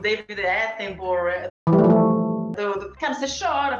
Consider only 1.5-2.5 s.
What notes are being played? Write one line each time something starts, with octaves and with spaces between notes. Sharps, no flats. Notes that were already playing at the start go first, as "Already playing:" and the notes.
E3
G3
A3
F3
A3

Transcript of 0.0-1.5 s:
David Attenborough,